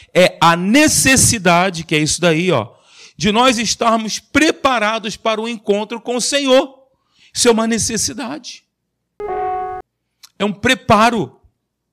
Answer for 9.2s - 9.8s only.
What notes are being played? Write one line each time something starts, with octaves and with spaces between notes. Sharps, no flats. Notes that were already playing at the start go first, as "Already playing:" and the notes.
Already playing: G#4
F#4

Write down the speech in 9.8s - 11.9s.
É um preparo.